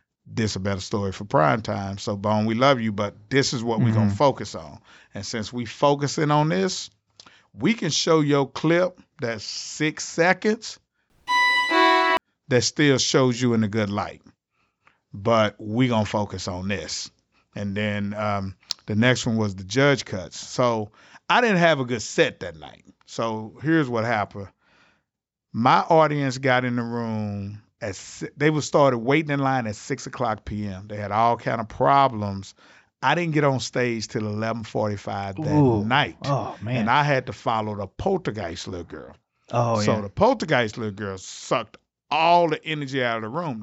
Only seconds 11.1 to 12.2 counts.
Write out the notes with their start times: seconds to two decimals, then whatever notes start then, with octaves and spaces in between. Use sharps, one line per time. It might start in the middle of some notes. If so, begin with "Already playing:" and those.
11.29 B5
11.70 E4 F#4